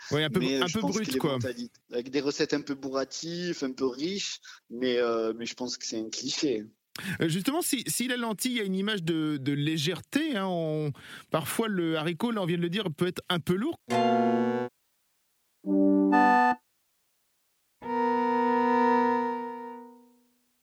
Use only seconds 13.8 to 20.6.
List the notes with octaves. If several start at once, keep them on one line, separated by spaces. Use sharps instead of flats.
B2 A#3 F4 F5 A5
G3 D4
B3 A5
B3 A#4